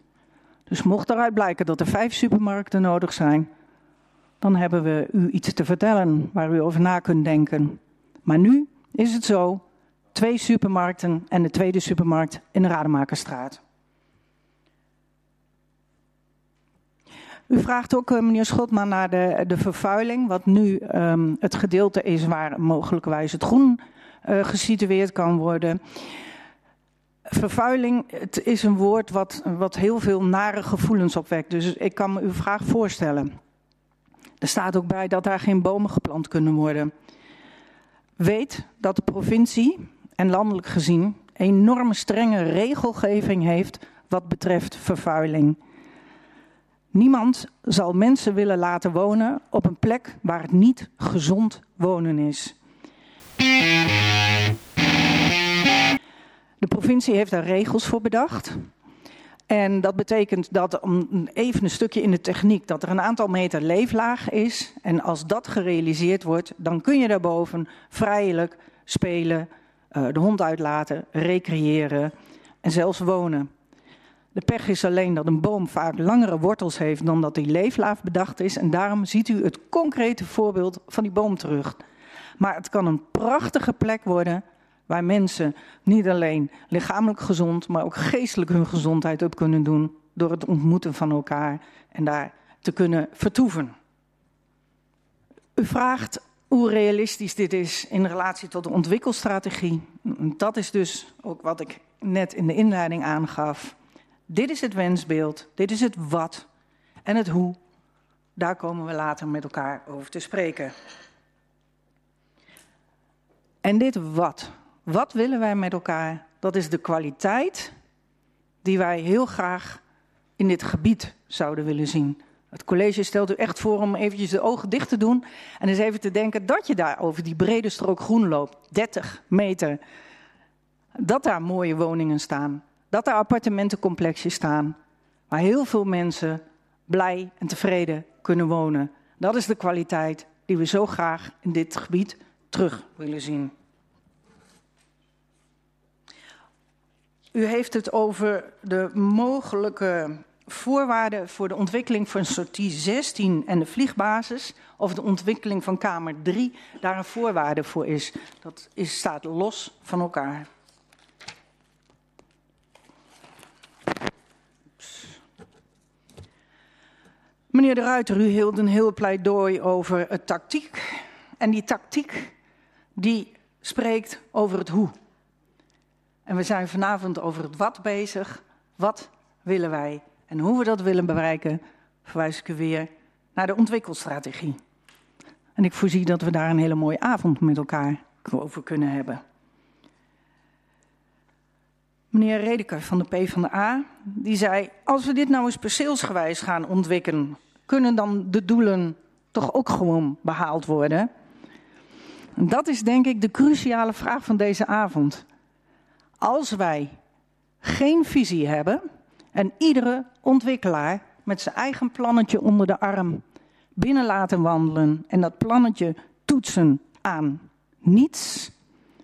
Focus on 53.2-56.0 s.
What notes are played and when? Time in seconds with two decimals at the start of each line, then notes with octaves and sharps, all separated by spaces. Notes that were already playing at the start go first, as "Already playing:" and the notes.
53.40 C4
53.61 E3
53.88 G#2
54.78 E2 D3
55.30 F3
55.65 C#4 G4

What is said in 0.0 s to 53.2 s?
Dus mocht eruit blijken dat er vijf supermarkten nodig zijn, dan hebben we u iets te vertellen waar u over na kunt denken. Maar nu is het zo, twee supermarkten en de tweede supermarkt in de Rademakerstraat. U vraagt ook, eh, meneer Schotman, naar de, de vervuiling, wat nu um, het gedeelte is waar mogelijkwijs het groen uh, gesitueerd kan worden. Vervuiling, het is een woord wat, wat heel veel nare gevoelens opwekt. Dus ik kan me uw vraag voorstellen. Er staat ook bij dat daar geen bomen geplant kunnen worden. Weet dat de provincie, en landelijk gezien, enorme strenge regelgeving heeft wat betreft vervuiling. Niemand zal mensen willen laten wonen op een plek waar het niet gezond wonen is.